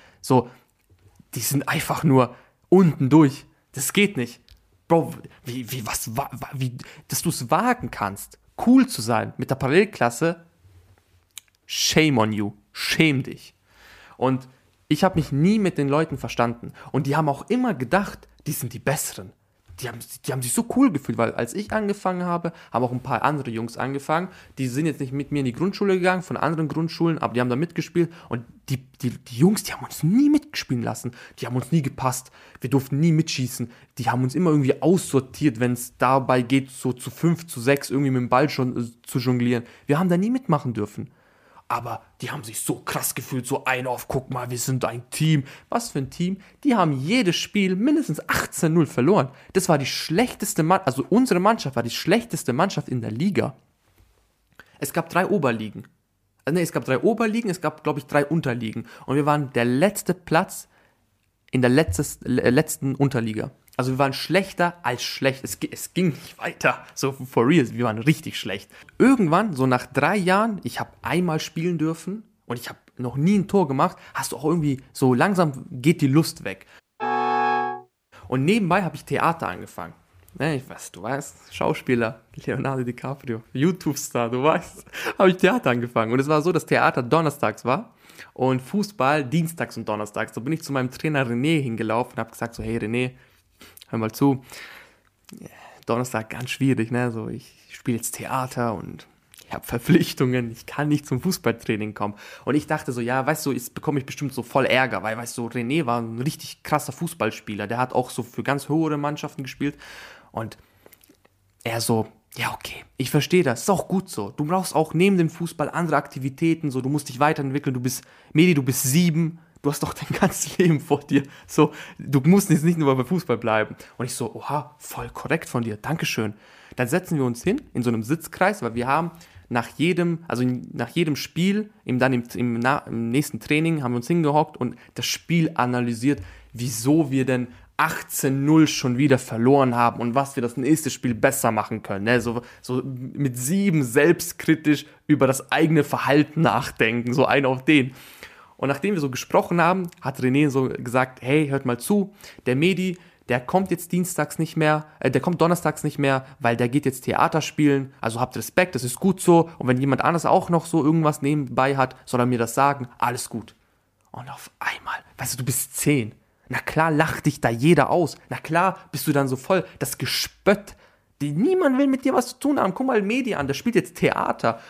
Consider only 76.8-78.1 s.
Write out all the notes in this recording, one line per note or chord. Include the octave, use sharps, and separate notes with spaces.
B2 F#4 A4 G#5